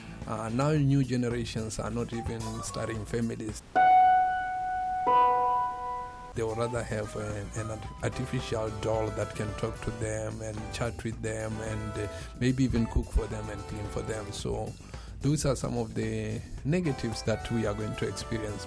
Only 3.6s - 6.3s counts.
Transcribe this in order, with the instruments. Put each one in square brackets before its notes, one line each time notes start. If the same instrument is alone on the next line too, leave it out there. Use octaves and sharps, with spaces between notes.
[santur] F#5
B4